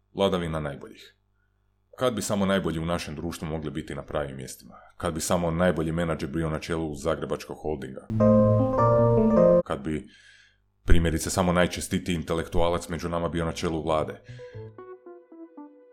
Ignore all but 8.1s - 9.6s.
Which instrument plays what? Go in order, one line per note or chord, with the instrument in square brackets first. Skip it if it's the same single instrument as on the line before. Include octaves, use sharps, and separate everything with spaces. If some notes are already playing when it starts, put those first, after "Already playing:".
Already playing: [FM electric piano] A2
A3 C5 D#5
A2
C4
C5
A#2 A#4 D5
A#2
A3
D5
F3 C5 D#5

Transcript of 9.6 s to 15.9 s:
Kad bi primjerice samo najčestitiji intelektualac među nama bio na čelu vlade?